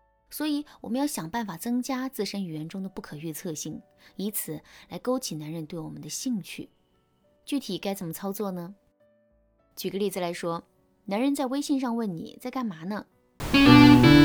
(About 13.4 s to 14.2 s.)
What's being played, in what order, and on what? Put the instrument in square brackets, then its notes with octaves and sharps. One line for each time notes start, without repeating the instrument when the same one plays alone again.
[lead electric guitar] C#4
[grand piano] B2 [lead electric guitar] D4
[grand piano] D3 [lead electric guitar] E4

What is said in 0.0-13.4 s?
所以我们要想办法增加自身语言中的不可预测性，以此来勾起男人对我们的兴趣。具体该怎么操作呢？举个例子来说，男人在微信上问你在干嘛呢，